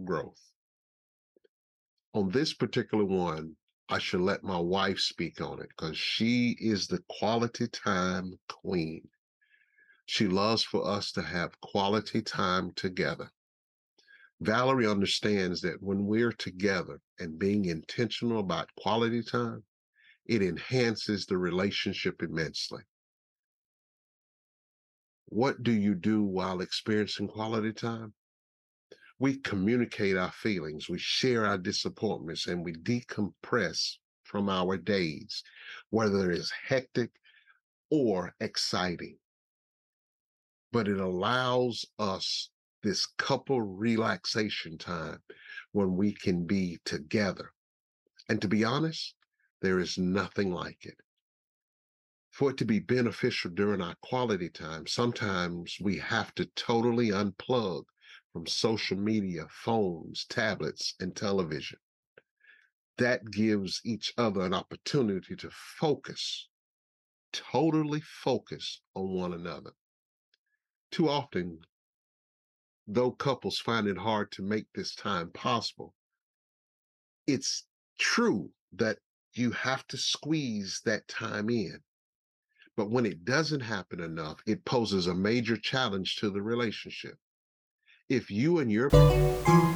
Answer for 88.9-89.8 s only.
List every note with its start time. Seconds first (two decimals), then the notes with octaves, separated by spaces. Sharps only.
88.93 G#1 D3 B4 D5
89.10 F#4
89.45 E3 F3 G#5 C6